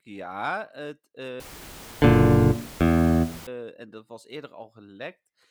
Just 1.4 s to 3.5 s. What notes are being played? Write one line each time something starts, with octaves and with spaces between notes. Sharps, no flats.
F#1 A#2 D3
E2